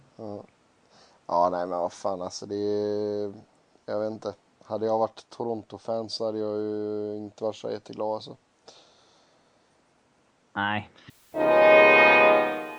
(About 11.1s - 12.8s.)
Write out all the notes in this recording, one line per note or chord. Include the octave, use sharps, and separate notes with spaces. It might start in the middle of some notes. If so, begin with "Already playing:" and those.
D#2 C#3 F3 G#3 B3 D#4 D#5